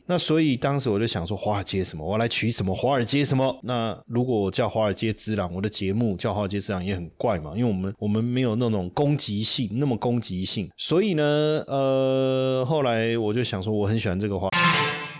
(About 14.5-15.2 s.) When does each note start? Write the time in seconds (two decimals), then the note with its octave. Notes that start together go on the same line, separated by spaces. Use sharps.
14.53 F3
14.64 E3
14.74 D3